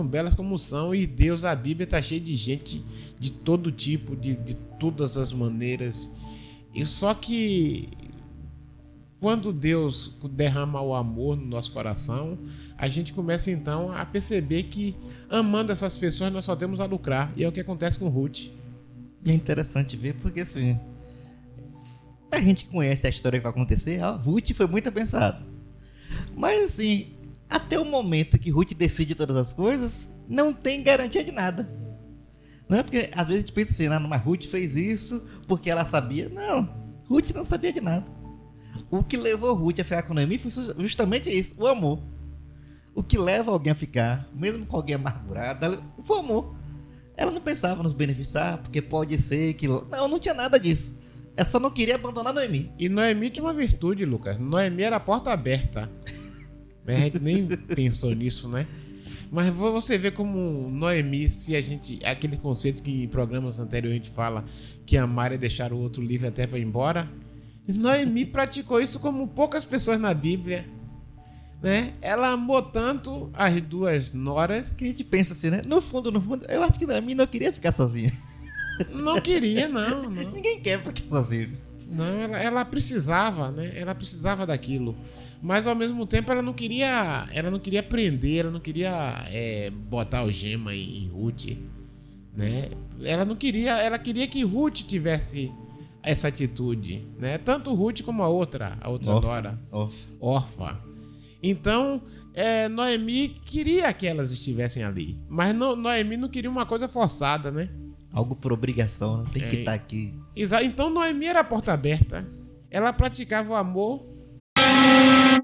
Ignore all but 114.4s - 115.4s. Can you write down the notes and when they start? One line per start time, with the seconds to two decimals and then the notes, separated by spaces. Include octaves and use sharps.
114.57 C4 C#4